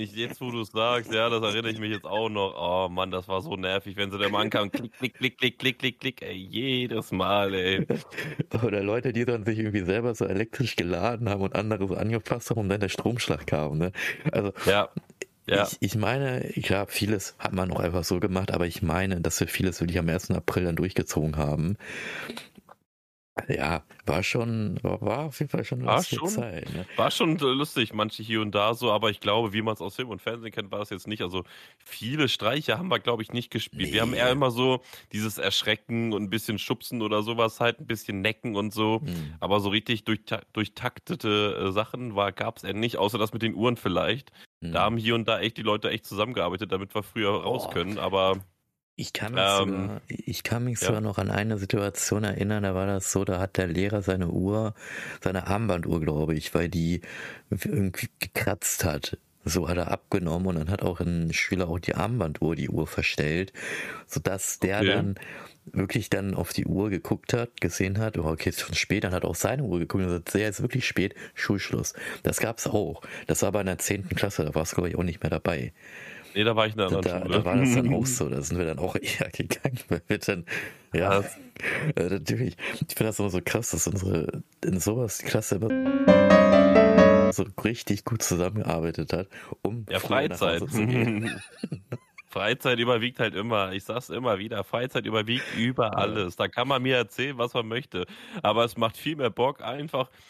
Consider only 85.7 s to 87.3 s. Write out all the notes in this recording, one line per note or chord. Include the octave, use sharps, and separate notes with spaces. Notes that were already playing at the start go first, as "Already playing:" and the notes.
Already playing: C4
C#4
G2 C5 D5
G2 C#5 D#5
C#4 D5 E5
A3 D5 E5
G2 C#5 D#5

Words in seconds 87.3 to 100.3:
so richtig gut zusammengearbeitet hat, um Ja, früher nach Freizeit. Hause zu gehen. Freizeit überwiegt halt immer. Ich sag's immer wieder. Freizeit überwiegt über alles. Da kann man mir erzählen, was man möchte. Aber es macht viel mehr Bock, einfach